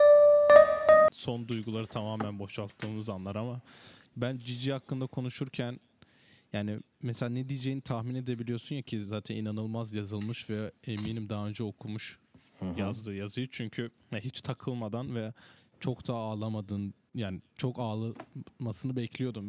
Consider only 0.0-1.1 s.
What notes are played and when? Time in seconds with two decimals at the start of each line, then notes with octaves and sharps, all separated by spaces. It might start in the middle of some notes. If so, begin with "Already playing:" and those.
Already playing: D5
0.50 D5
0.56 D#5
0.89 D#5